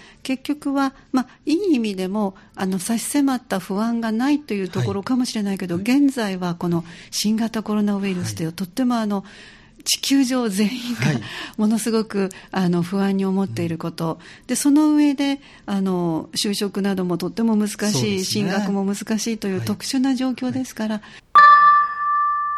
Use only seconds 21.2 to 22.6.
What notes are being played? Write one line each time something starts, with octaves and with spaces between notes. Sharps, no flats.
D6 A6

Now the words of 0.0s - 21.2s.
結局は、まあ、いい意味でもあの差し迫った不安がないというところかもしれないけど、はい、現在はこの新型コロナウイルスという、はい、とってもあの地球上全員がものすごくあの不安に思っていること、でその上であの就職などもとっても難しい、ね、進学も難しいという特殊な状況ですから、